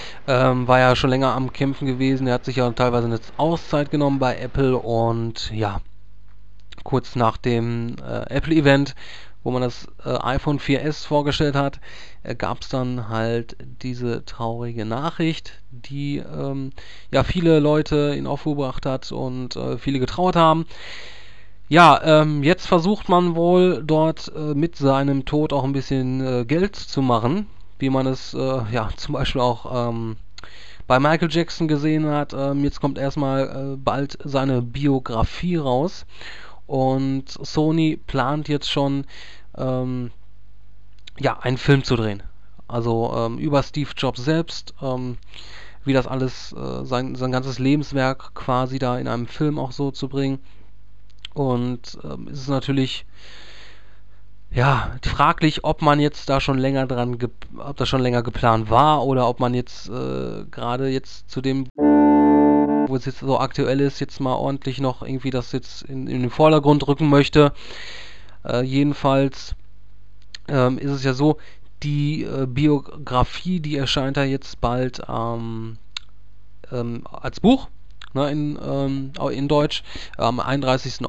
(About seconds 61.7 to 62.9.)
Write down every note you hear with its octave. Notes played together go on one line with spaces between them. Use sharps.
D2 D3 A3 D4
D3 A3 D4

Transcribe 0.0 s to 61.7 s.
Ähm, war ja schon länger am Kämpfen gewesen. Er hat sich ja teilweise eine Auszeit genommen bei Apple und ja, kurz nach dem äh, Apple-Event, wo man das äh, iPhone 4S vorgestellt hat, äh, gab es dann halt diese traurige Nachricht, die ähm, ja viele Leute in Aufruhr gebracht hat und äh, viele getrauert haben. Ja, ähm, jetzt versucht man wohl dort äh, mit seinem Tod auch ein bisschen äh, Geld zu machen, wie man es ja zum Beispiel auch ähm, bei Michael Jackson gesehen hat. Ähm, jetzt kommt erstmal bald seine Biografie raus und Sony plant jetzt schon ähm, ja einen Film zu drehen. Also ähm, über Steve Jobs selbst, ähm, wie das alles, äh, sein, sein ganzes Lebenswerk quasi da in einem Film auch so zu bringen. Und ähm, es ist natürlich ja fraglich, ob man jetzt da schon länger dran, ob das schon länger geplant war oder ob man jetzt äh, gerade jetzt zu dem,